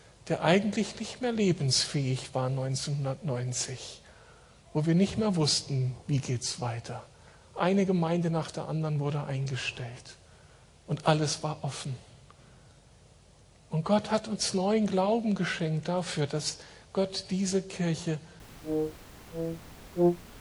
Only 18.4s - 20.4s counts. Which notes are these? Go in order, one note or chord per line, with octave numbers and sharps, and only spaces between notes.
D#3
E3
F3